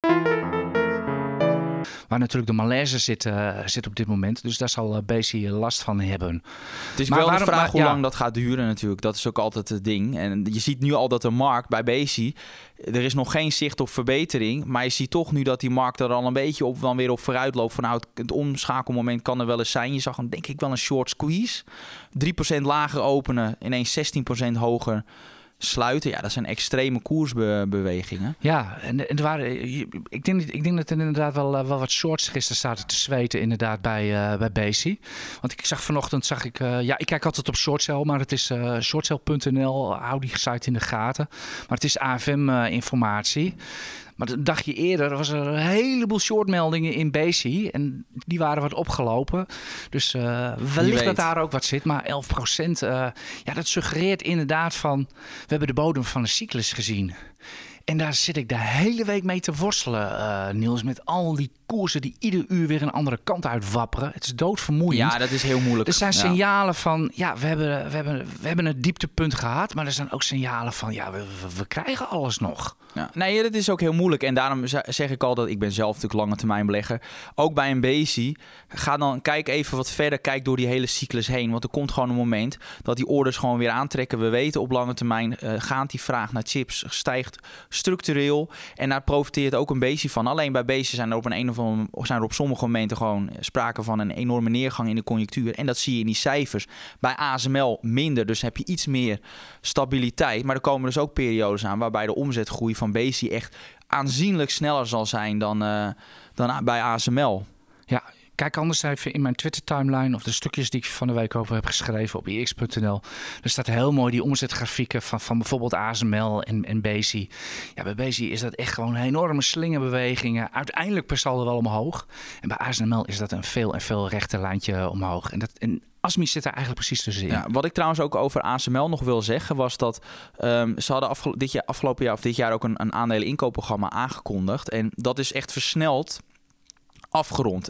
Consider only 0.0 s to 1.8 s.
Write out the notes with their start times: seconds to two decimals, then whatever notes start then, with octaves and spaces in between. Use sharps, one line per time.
0.04 E4
0.09 E3 F4
0.26 A#4
0.31 A4
0.42 F2
0.53 A4
0.75 A3 A#4
1.07 C#3
1.40 E3 D5